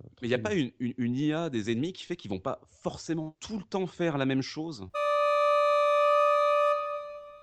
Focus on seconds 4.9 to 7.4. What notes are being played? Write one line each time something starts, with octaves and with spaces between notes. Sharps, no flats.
D5 D#6